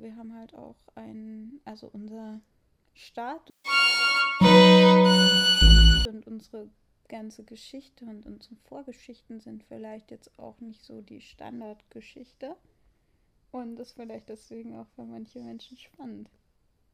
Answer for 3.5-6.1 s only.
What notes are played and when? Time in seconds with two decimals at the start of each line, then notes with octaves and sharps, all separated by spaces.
3.67 C#6 F6
4.41 F#3 D#4 B4
5.07 F#6
5.62 A1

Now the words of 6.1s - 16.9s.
und unsere ganze Geschichte und unsere Vorgeschichten sind vielleicht jetzt auch nicht so die Standardgeschichte. Und das ist vielleicht deswegen auch für manche Menschen spannend.